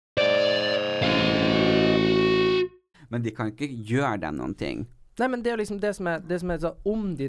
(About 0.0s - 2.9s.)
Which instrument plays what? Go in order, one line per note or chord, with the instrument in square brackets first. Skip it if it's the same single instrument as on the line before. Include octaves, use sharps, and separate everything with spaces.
[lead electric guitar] C5 D#5 [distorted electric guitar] D5
[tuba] A1 [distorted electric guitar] F#4 F5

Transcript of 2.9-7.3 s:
men de kan ikke gjøre deg noen ting. Nei, men det er jo liksom det som er, det som er så, Om de